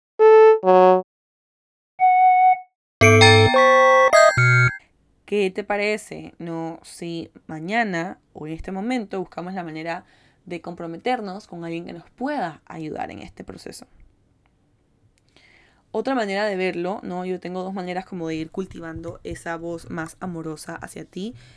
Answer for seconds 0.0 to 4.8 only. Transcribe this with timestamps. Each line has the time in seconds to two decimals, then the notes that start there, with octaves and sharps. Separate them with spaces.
0.20 A4
0.65 F#3
2.00 F#5
3.01 G#2 B3 A4 C#7 D7
3.21 G5 A#5 A6
3.54 C5 C#6 B6
4.13 D#5 E5 D#6 G6 G#6 C7
4.37 B2 F6 C#7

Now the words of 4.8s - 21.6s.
¿Qué te parece, no, si mañana o en este momento buscamos la manera de comprometernos con alguien que nos pueda ayudar en este proceso? Otra manera de verlo, ¿no? Yo tengo dos maneras como de ir cultivando esa voz más amorosa hacia ti.